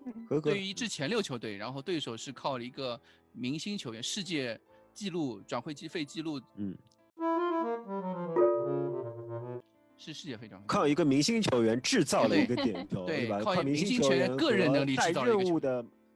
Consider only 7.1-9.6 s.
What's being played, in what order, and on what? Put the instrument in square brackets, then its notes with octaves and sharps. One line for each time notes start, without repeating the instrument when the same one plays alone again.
[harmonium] E4
F4
E4
A#3
G3
F#3
F3
E3
[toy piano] F4 A4 D5
[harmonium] C3
C#3
C3
A#2
A#2
A#2
B2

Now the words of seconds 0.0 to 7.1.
合格。对于一支前六球队，然后对手是靠了一个明星球员，世界纪录转会费记录，嗯，